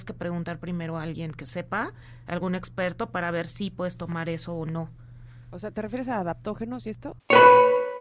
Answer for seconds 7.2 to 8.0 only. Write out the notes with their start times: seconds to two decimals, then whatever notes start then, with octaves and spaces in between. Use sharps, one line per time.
7.30 C#5
7.33 B4
7.35 B5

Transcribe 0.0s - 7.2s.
que preguntar primero a alguien que sepa, algún experto, para ver si puedes tomar eso o no. O sea, ¿te refieres a adaptógenos y esto?